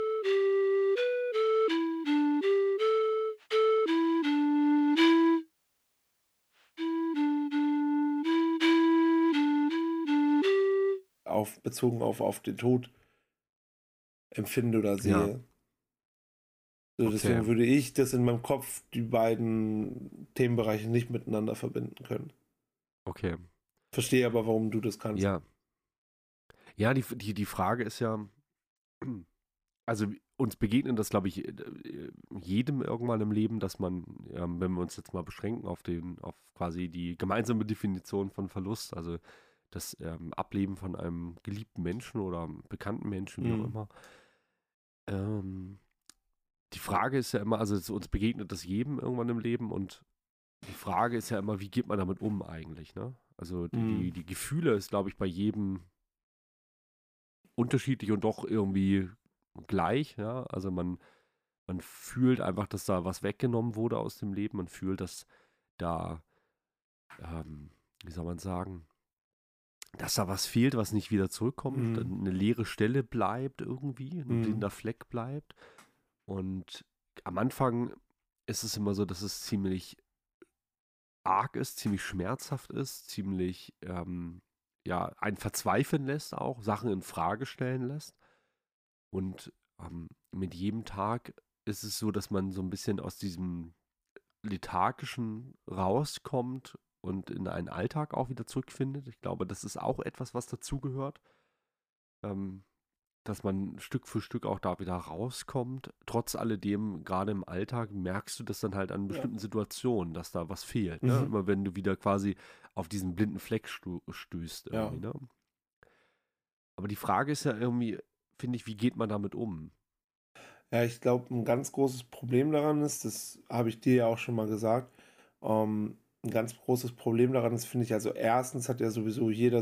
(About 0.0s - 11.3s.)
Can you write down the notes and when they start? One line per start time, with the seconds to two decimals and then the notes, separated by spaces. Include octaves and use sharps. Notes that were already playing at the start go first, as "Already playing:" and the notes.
Already playing: A4
0.24 G4
0.96 B4
1.33 A4
1.69 E4
2.05 D4
2.42 G4
2.79 A4
3.51 A4
3.87 E4
4.23 D4
4.96 E4
6.78 E4
7.15 D4
7.51 D4
8.24 E4
8.60 E4
9.33 D4
9.70 E4
10.06 D4
10.43 G4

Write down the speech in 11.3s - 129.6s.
auf, bezogen auf, auf den Tod empfinde oder sehe. Ja. So, Okay. deswegen würde ich das in meinem Kopf die beiden Themenbereiche nicht miteinander verbinden können. Okay. Verstehe aber, warum du das kannst. Ja. Ja, die, die, die Frage ist ja, also uns begegnet das, glaube ich, äh, jedem irgendwann im Leben, dass man, ähm, wenn wir uns jetzt mal beschränken auf den, auf quasi die gemeinsame Definition von Verlust, also das ähm, Ableben von einem geliebten Menschen oder bekannten Menschen, wie Mhm. auch immer. Ähm, die Frage ist ja immer, also uns begegnet das jedem irgendwann im Leben und die Frage ist ja immer, wie geht man damit um eigentlich, ne? Also die, Mhm. die, die Gefühle ist, glaube ich, bei jedem unterschiedlich und doch irgendwie gleich, ja. Also man, man fühlt einfach, dass da was weggenommen wurde aus dem Leben. Man fühlt, dass da, ähm, wie soll man sagen, dass da was fehlt, was nicht wieder zurückkommt, Mhm. eine leere Stelle bleibt irgendwie, ein Mhm. blinder Fleck bleibt. Und am Anfang ist es immer so, dass es ziemlich arg ist, ziemlich schmerzhaft ist, ziemlich, ähm, ja einen verzweifeln lässt, auch Sachen in Frage stellen lässt. Und ähm, mit jedem Tag ist es so, dass man so ein bisschen aus diesem lethargischen rauskommt und in einen Alltag auch wieder zurückfindet. Ich glaube, das ist auch etwas, was dazugehört. Ähm, dass man Stück für Stück auch da wieder rauskommt. Trotz alledem, gerade im Alltag, merkst du das dann halt an bestimmten ja. Situationen, dass da was fehlt. Ne? Mhm. Immer wenn du wieder quasi auf diesen blinden Fleck stößt. Ja. Ne? Aber die Frage ist ja irgendwie, finde ich, wie geht man damit um? Ja, ich glaube, ein ganz großes Problem daran ist, das habe ich dir ja auch schon mal gesagt, ähm, ein ganz großes Problem daran ist, finde ich, also erstens hat ja sowieso jeder